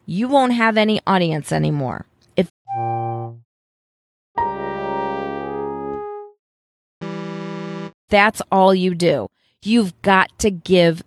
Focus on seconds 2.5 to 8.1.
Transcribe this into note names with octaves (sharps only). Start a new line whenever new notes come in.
A#2 G5
C#2 G3 G4 A#5
G#4
E3 G3